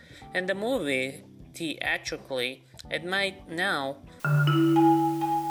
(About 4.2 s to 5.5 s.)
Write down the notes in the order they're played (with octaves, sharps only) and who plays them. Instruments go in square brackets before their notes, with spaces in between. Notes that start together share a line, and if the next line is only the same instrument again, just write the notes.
[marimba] D3
E4
G#5
G#5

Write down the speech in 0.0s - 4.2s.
In the movie, theatrically, it might now